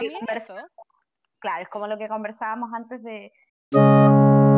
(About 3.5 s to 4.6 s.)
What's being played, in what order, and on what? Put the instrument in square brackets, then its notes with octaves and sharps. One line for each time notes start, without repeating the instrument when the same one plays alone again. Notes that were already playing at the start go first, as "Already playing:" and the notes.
[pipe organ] C#3 G#3 C#4 D#5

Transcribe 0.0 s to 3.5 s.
eso. Claro, es como lo que conversábamos antes de,